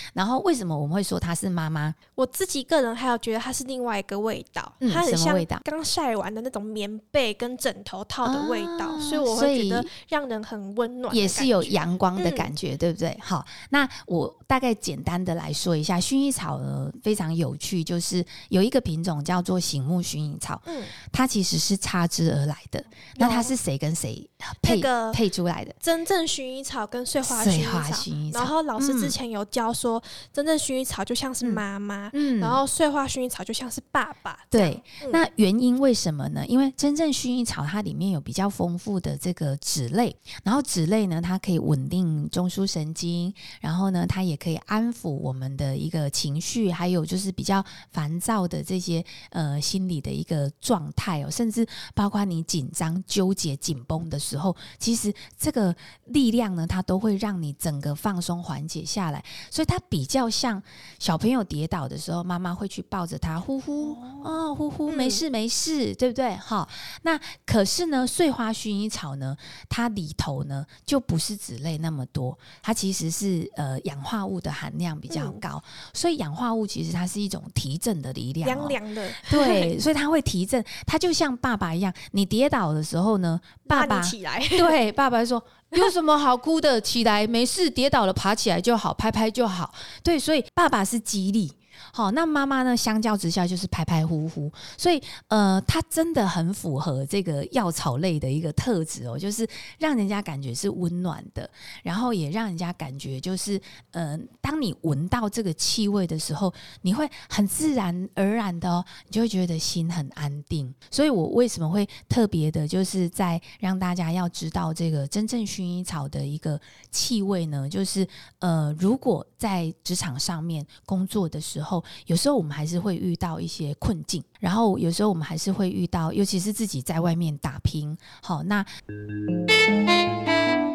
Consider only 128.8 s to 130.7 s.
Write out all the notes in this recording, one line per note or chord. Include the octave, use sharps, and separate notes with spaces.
G#2
G#2
F3
G#2 A4
G#3
G#3 F4
A2
D4 E4
B3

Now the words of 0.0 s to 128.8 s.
然后为什么我们会说它是妈妈？我自己个人还有觉得它是另外一个味道，嗯它很像刚晒完的那种棉被跟枕头套的味道，所以我会觉得让人很温暖，也是有阳光的感觉，对不对？好，那我大概简单的来说一下，薰衣草呢非常有趣，就是有一个品种叫做醒目薰衣草，嗯，它其实是插枝而来的。那它是谁跟谁配个配出来的？真正薰衣草跟碎花薰衣草，然后老师之前有教说，真正薰衣草就像是妈妈，嗯，然后碎花薰衣草就像是爸爸。对，那原因为什么呢？因为真正薰衣草它里面有比较丰富的这个脂类，然后脂类呢，它可以稳定中枢神经，然后呢，它也可以安抚我们的一个情绪，还有就是比较烦躁的这些呃心理的一个状态哦，甚至包括你紧张、纠结、紧绷的时候，其实这个力量呢，它都会让你整个放松、缓解下来。所以它比较像小朋友跌倒的时候，妈妈会去抱着他，呼呼哦，呼呼，没事没事，对不对？好，那可是呢，碎花薰衣草呢，它里头呢就不是脂类那么多，它其实是呃氧化物的含量比较高，所以氧化物其实它是一种提振的力量，凉凉的，对，所以它会提振，它就像爸爸一样，你跌倒的时候呢，爸爸起来， 对，爸爸说有什么好哭的，起来没事，跌倒了爬起来就好，拍拍就好，对，所以爸爸是激励。好，那妈妈呢？相较之下就是排排呼呼，所以呃，它真的很符合这个药草类的一个特质哦，就是让人家感觉是温暖的，然后也让人家感觉就是，嗯，当你闻到这个气味的时候，你会很自然而然的，你就会觉得心很安定。所以我为什么会特别的，就是在让大家要知道这个真正薰衣草的一个气味呢？就是呃，如果在职场上面工作的时候。有时候我们还是会遇到一些困境，然后有时候我们还是会遇到，尤其是自己在外面打拼，好，那